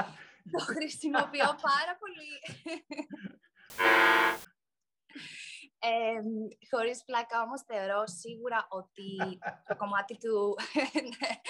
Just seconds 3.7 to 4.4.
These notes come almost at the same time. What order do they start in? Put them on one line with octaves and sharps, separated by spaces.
F#2 A2 F3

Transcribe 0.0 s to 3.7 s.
το χρησιμοποιώ πάρα πολύ.